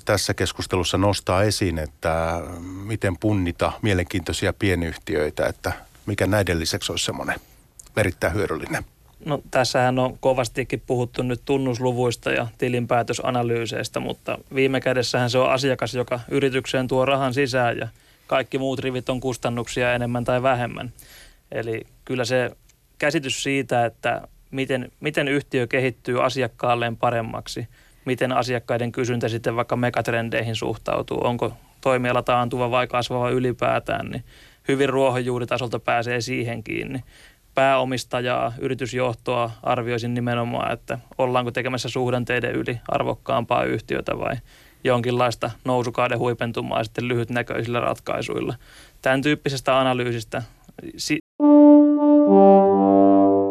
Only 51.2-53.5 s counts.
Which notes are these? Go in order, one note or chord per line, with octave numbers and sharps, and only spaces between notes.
D4
D4
G3
G2